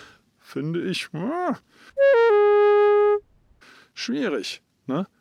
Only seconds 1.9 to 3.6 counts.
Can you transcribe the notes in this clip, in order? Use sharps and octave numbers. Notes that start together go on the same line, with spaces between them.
C#5
A#4
G#4